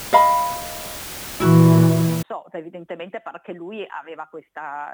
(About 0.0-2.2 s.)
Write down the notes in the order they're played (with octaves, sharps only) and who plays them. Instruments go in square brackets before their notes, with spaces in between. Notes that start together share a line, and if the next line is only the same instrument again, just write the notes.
[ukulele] D#5 F5 B5
[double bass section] A#2 E3 [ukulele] E4 F#4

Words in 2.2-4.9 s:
so, evidentemente perché lui aveva questa,